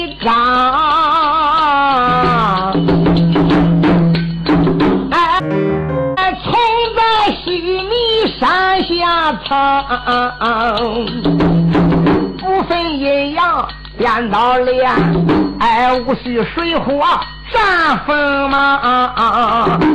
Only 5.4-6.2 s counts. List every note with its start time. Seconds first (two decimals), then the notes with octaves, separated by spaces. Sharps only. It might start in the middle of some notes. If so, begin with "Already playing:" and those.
Already playing: D#3 C#5
5.50 G3
5.69 D#2
5.88 C#3 C5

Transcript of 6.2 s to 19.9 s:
从在须弥山下藏，不分阴阳。颠倒脸，哎，无需水火战锋芒，